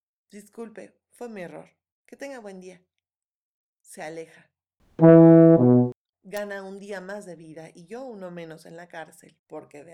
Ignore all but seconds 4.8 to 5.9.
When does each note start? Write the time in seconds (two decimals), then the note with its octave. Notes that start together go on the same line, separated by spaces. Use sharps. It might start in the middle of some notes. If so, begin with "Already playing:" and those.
5.01 E3
5.58 B2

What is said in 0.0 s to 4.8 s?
Disculpe, fue mi error. Que tenga buen día. Se aleja.